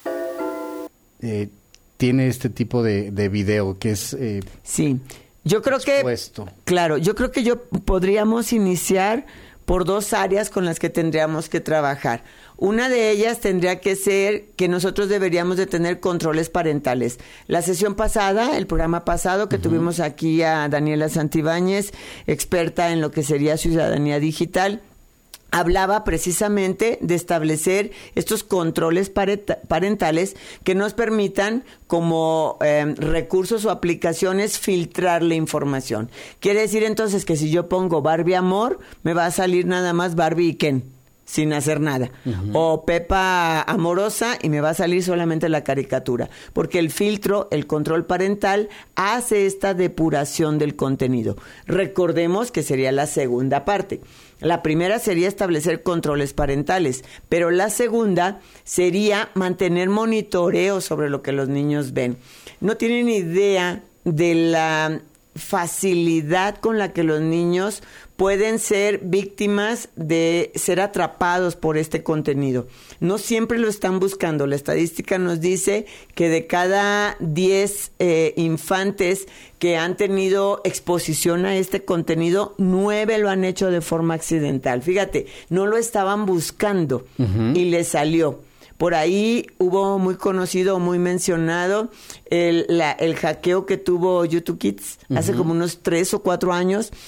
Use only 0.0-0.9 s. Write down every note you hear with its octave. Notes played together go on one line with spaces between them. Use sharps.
D4 F4 G#4 C5 E5
D#4 F#4 B4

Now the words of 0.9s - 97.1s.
eh, tiene este tipo de, de video que es... Eh, sí, yo creo que... Claro, yo creo que yo podríamos iniciar por dos áreas con las que tendríamos que trabajar. Una de ellas tendría que ser que nosotros deberíamos de tener controles parentales. La sesión pasada, el programa pasado que tuvimos aquí a Daniela Santibáñez, experta en lo que sería ciudadanía digital, hablaba precisamente de establecer estos controles parentales que nos permitan como em, recursos o aplicaciones filtrar la información. Quiere decir entonces que si yo pongo Barbie Amor, me va a salir nada más Barbie y Ken sin hacer nada. O Pepa amorosa y me va a salir solamente la caricatura. Porque el filtro, el control parental, hace esta depuración del contenido. Recordemos que sería la segunda parte. La primera sería establecer controles parentales, pero la segunda sería mantener monitoreo sobre lo que los niños ven. No tienen idea de la facilidad con la que los niños pueden ser víctimas de ser atrapados por este contenido. No siempre lo están buscando. La estadística nos dice que de cada 10 eh, infantes que han tenido exposición a este contenido, 9 lo han hecho de forma accidental. Fíjate, no lo estaban buscando y le salió. Por ahí hubo muy conocido, muy mencionado el, el hackeo que tuvo YouTube Kids hace como unos tres o cuatro años,